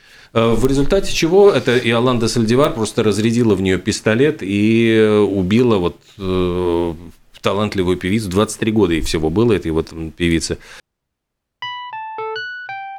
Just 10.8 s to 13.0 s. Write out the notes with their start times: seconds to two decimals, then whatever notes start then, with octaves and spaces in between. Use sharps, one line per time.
11.62 B5
11.93 A5
12.18 A4
12.36 F#6
12.69 G5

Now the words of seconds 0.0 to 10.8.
Э, в результате чего эта Иоланда Сальдивар просто разрядила в нее пистолет и убила вот э, талантливую певицу, 23 года ей всего было, этой вот певице.